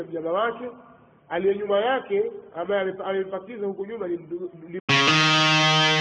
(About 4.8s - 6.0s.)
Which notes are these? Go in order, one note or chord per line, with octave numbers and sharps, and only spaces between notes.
C#3
D#3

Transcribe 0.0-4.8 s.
mjama wake. Aliye nyuma yake ambaye amepakiza huku nyuma ni